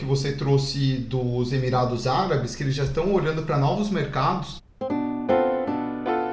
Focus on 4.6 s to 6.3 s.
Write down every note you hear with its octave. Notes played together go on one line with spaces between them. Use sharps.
C4
B2 D4
B3 C4 F4 A4
B2 D4
B3 F4 A4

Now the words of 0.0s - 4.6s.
você trouxe dos Emirados Árabes, que eles já estão olhando para novos mercados,